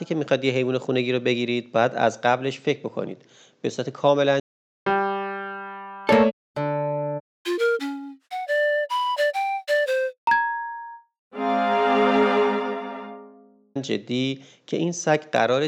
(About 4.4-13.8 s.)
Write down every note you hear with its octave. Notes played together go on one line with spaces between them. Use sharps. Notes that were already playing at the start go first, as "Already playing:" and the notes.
G3
A3 A#3 A4 C#5 D5
D3
F4
A#4
C#4
F#5
D5
B5
D5
G5
D5
C5
A#5 G#6
G#3 C4 G#4 D5 F5 A#5